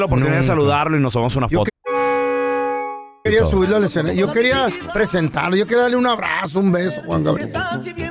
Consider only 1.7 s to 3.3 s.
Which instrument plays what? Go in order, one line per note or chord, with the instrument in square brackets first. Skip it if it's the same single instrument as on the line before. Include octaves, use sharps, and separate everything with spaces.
[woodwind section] C#4 G#4 B4 G#5 C#6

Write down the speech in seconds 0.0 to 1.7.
la oportunidad de Nunca. saludarlo y nos tomamos una Yo foto.